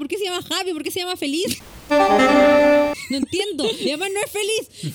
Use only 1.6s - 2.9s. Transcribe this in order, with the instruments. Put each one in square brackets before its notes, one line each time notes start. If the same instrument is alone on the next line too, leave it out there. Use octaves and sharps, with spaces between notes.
[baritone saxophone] D4
G4
G#3
C4
D4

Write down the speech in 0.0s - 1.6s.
¿Por qué se llama Happy? ¿Por qué se llama Feliz?